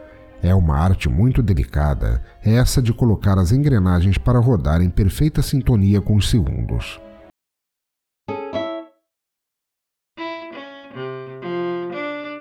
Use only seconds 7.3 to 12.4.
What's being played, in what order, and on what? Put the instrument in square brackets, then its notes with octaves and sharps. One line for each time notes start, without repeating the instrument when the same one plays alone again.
[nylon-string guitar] C#4 G#4 A4
E4 C#5 E5
[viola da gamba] E4
C#4
C3
F3
D4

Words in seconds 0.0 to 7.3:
É uma arte muito delicada, essa de colocar as engrenagens para rodar em perfeita sintonia com os segundos.